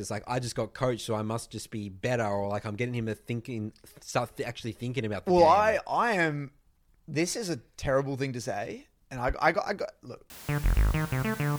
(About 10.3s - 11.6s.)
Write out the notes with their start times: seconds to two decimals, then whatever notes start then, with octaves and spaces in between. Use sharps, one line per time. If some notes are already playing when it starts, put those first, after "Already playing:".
10.49 D3
10.64 F1
10.76 G#1
10.94 D#3
11.12 C3
11.25 A3
11.40 D3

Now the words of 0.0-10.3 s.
It's like I just got coached, so I must just be better, or like I'm getting him to thinking, start th- actually thinking about. The Well, game. I I am. This is a terrible thing to say, and I I got I got look.